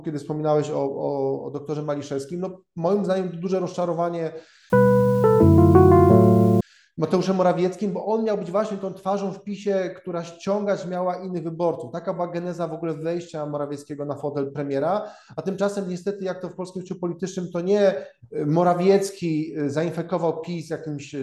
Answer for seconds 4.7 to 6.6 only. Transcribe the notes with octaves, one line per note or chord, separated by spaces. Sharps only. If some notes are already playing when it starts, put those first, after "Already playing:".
B2 G3 B4
A4
F#2 D3 F#3 A3 E4
F4
F#4
F4
A2 F#3 A3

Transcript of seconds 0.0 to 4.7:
kiedy wspominałeś o, o, o doktorze Maliszewskim. No, moim zdaniem duże rozczarowanie